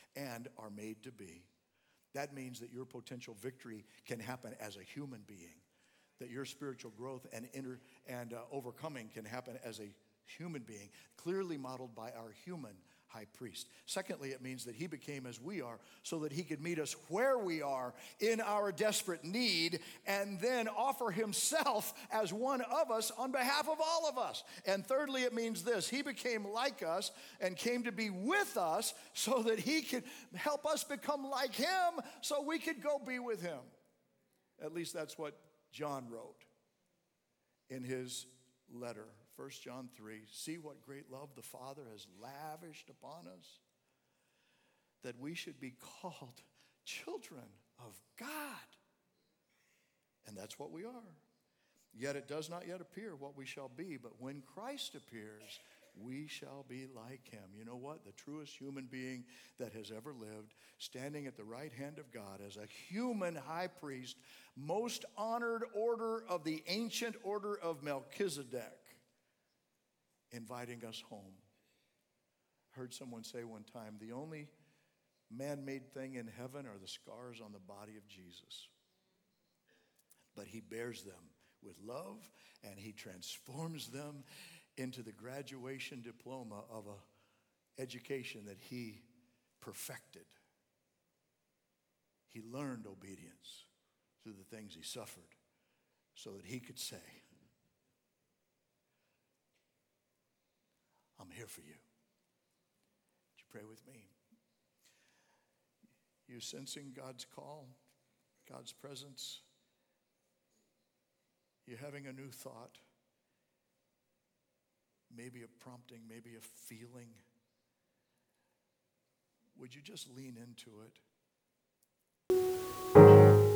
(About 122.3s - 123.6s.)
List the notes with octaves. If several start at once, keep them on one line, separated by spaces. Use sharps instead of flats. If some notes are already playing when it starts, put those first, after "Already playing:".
Already playing: F#4
G#2 D#3 F#3 G#4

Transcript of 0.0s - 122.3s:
and are made to be. That means that your potential victory can happen as a human being, that your spiritual growth and, inter, and uh, overcoming can happen as a human being, clearly modeled by our human high priest. Secondly, it means that he became as we are so that he could meet us where we are in our desperate need and then offer himself as one of us on behalf of all of us. And thirdly, it means this he became like us and came to be with us so that he could help us become like him so we could go be with him. At least that's what John wrote in his letter 1 John 3 See what great love the Father has lavished upon us, that we should be called children of God. And that's what we are. Yet it does not yet appear what we shall be, but when Christ appears, we shall be like him. You know what? The truest human being that has ever lived, standing at the right hand of God as a human high priest, most honored order of the ancient order of Melchizedek inviting us home. I Heard someone say one time the only man made thing in heaven are the scars on the body of Jesus. But he bears them with love and he transforms them into the graduation diploma of a education that he perfected. He learned obedience through the things he suffered so that he could say, I'm here for you. Would you pray with me? You sensing God's call, God's presence? You having a new thought? Maybe a prompting, maybe a feeling. Would you just lean into it?